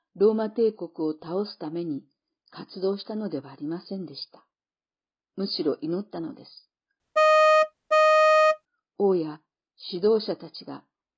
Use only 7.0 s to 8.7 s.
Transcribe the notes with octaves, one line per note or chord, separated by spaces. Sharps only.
D#5
D#5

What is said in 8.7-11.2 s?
王や指導者たちが